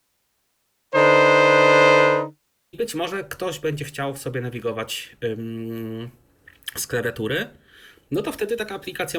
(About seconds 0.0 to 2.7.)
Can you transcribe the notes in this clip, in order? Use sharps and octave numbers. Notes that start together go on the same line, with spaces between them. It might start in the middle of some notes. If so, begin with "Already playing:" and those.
D3 D#4 B4 C5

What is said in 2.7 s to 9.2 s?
być może ktoś będzie chciał sobie nawigować ym, z klawiatury, no to wtedy taka aplikacja